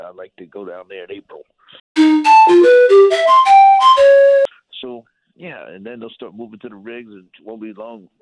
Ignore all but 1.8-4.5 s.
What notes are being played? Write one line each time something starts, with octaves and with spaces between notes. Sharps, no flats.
D#4
A5
F4
B4
G4
E5
C6
G5
C6
C#5